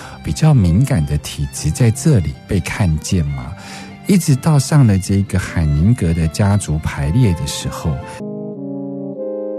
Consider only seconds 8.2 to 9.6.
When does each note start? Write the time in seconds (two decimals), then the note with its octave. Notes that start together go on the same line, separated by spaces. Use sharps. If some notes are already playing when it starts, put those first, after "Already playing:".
Already playing: C3 D#3 G#3
8.53 C#3 G3 C#4
9.14 G#3 D#4 G4 C5